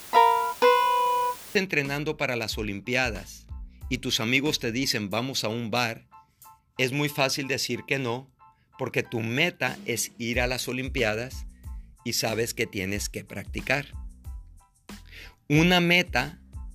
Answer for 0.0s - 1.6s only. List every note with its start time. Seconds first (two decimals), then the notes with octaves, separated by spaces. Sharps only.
0.13 A#4 F5 B5
0.62 B4 C5